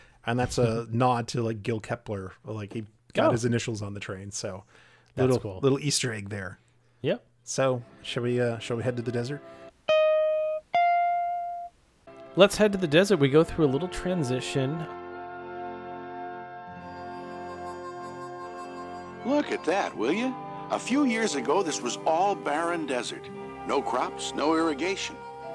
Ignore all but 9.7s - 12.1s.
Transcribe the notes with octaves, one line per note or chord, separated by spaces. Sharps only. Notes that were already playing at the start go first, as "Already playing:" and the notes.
D#5
F5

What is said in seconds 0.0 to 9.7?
and that's a nod to like gil kepler like he got Oh. his initials on the train so That's little cool. little easter egg there Yep. so shall we uh shall we head to the desert